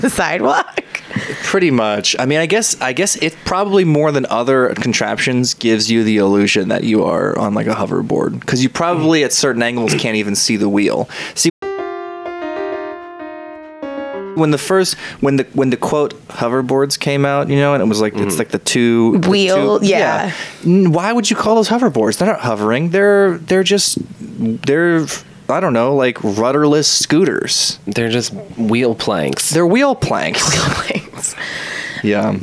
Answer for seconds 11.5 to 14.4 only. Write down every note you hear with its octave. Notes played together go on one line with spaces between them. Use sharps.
G4
F4
F4
D#4
G4
F4
D#4
C#4
C#4
G3